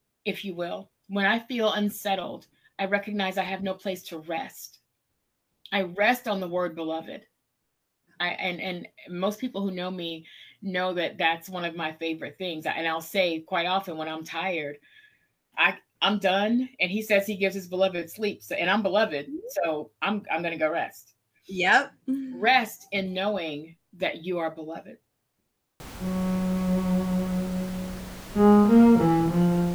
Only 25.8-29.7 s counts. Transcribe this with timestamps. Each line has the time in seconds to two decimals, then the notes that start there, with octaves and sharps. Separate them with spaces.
26.02 F#3
28.36 G#3
28.67 A#3
28.99 E3
29.30 F3